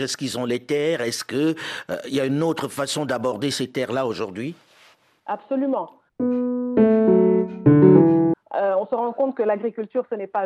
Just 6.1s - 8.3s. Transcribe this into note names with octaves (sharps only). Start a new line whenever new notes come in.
B3
A3
F#3
D3
F#3
E3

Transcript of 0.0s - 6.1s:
Est-ce qu'ils ont les terres? Est-ce qu'il euh, y a une autre façon d'aborder ces terres-là aujourd'hui? Absolument.